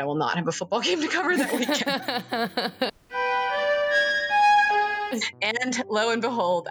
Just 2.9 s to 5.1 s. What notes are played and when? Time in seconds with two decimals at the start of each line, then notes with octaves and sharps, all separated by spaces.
3.12 B4 G5
3.52 D5
3.90 G#6 A#6
4.31 G#5
4.73 G#4